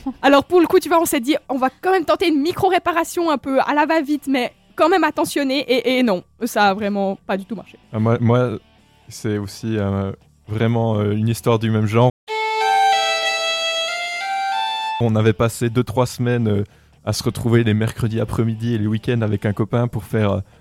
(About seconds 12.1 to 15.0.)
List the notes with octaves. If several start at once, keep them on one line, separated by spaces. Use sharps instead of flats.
A4
G5
E5
E5
F5
G5
A5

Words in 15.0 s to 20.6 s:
On avait passé 2-3 semaines euh, à se retrouver les mercredis après-midi et les week-ends avec un copain pour faire euh,